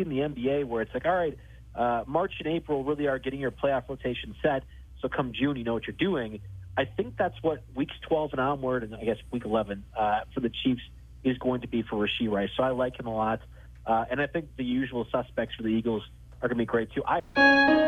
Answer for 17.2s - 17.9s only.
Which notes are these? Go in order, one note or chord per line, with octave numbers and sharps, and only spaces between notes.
C#4 C#5 G#5
D#4 D#5